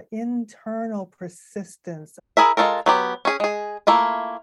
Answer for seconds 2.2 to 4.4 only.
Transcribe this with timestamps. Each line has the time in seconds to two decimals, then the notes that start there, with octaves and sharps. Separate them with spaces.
2.37 E4 G#4 A#4 E5
2.57 G#3 D4 F4 A4 A#4
2.86 F#3 B3 G4
3.25 C#4 G#4
3.40 G#3 G#4
3.87 A3 A#3 E4 F4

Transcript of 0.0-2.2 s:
internal persistence.